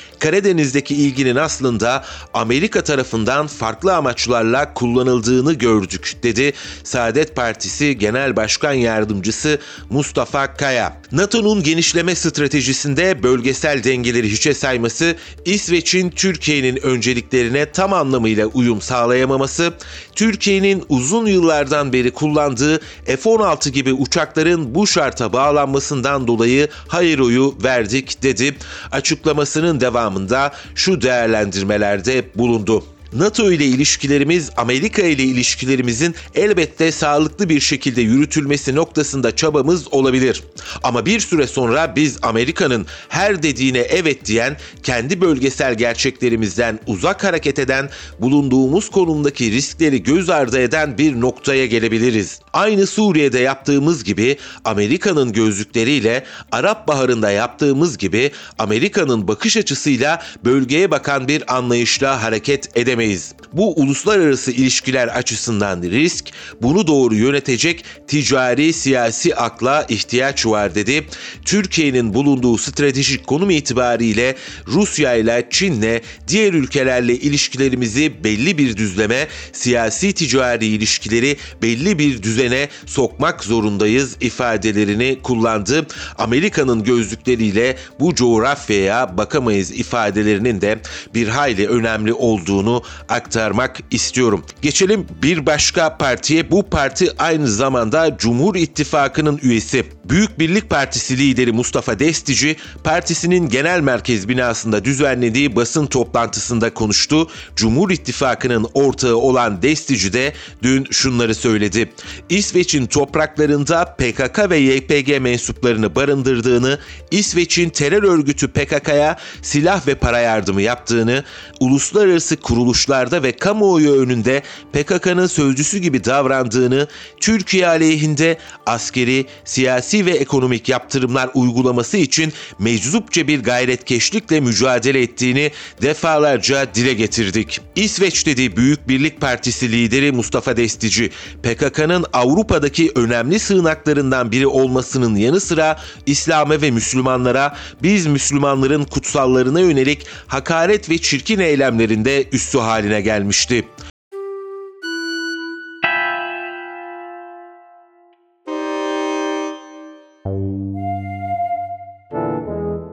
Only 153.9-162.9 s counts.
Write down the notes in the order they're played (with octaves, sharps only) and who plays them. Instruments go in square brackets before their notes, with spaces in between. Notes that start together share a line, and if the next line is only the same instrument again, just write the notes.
[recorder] G4
[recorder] E4 [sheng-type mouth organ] F#6
[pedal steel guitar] F4 E5 G5 G#5 B5
[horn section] D#4 G4 C5 D5
[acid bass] G2
[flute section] F5
[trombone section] E2 A#2 D3 E3 D4 A4
E2 G#3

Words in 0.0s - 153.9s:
Karadeniz'deki ilginin aslında Amerika tarafından farklı amaçlarla kullanıldığını gördük dedi Saadet Partisi Genel Başkan Yardımcısı Mustafa Kaya. NATO'nun genişleme stratejisinde bölgesel dengeleri hiçe sayması, İsveç'in Türkiye'nin önceliklerine tam anlamıyla uyum sağlayamaması, Türkiye'nin uzun yıllardan beri kullandığı F-16 gibi uçakların bu şarta bağlanmasından dolayı hayır oyu verdik dedi. Açıklamasının devamında şu değerlendirmelerde bulundu. NATO ile ilişkilerimiz Amerika ile ilişkilerimizin elbette sağlıklı bir şekilde yürütülmesi noktasında çabamız olabilir. Ama bir süre sonra biz Amerika'nın her dediğine evet diyen, kendi bölgesel gerçeklerimizden uzak hareket eden, bulunduğumuz konumdaki riskleri göz ardı eden bir noktaya gelebiliriz. Aynı Suriye'de yaptığımız gibi Amerika'nın gözlükleriyle Arap Baharı'nda yaptığımız gibi Amerika'nın bakış açısıyla bölgeye bakan bir anlayışla hareket edemeyiz edemeyiz. Bu uluslararası ilişkiler açısından risk, bunu doğru yönetecek ticari siyasi akla ihtiyaç var dedi. Türkiye'nin bulunduğu stratejik konum itibariyle Rusya ile Çin'le diğer ülkelerle ilişkilerimizi belli bir düzleme, siyasi ticari ilişkileri belli bir düzene sokmak zorundayız ifadelerini kullandı. Amerika'nın gözlükleriyle bu coğrafyaya bakamayız ifadelerinin de bir hayli önemli olduğunu aktarmak istiyorum. Geçelim bir başka partiye. Bu parti aynı zamanda Cumhur İttifakı'nın üyesi. Büyük Birlik Partisi lideri Mustafa Destici, partisinin genel merkez binasında düzenlediği basın toplantısında konuştu. Cumhur İttifakı'nın ortağı olan Destici de dün şunları söyledi. İsveç'in topraklarında PKK ve YPG mensuplarını barındırdığını, İsveç'in terör örgütü PKK'ya silah ve para yardımı yaptığını, uluslararası kuruluşlarda ve kamuoyu önünde PKK'nın sözcüsü gibi davrandığını, Türkiye aleyhinde askeri, siyasi ve ekonomik yaptırımlar uygulaması için meczupça bir gayretkeşlikle mücadele ettiğini defalarca dile getirdik. İsveç dedi Büyük Birlik Partisi lideri Mustafa Destici, PKK'nın Avrupa'daki önemli sığınaklarından biri olmasının yanı sıra İslam'a ve Müslümanlara biz Müslümanların kutsallarına yönelik hakaret ve çirkin eylemlerinde üssü haline gelmişti.